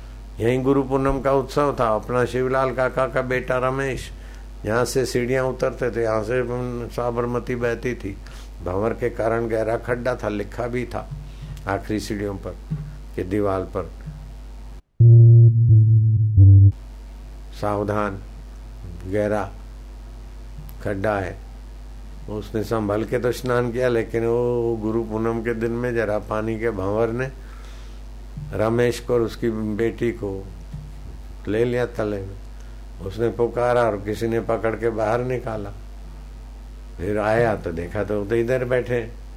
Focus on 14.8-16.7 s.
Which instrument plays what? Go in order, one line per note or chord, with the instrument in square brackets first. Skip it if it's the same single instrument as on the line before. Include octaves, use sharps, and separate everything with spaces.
[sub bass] A#2
A2
G2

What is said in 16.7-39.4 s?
सावधान गहरा खड्डा है। उसने संभल के तो स्नान किया लेकिन वो गुरु पूनम के दिन में जरा पानी के भंवर ने रमेश को और उसकी बेटी को ले लिया तले में। उसने पुकारा और किसी ने पकड़ के बाहर निकाला। फिर आया तो देखा तो, तो इधर बैठे